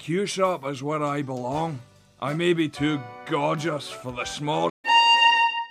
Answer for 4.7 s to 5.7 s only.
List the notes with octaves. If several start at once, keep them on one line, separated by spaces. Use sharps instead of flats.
A#5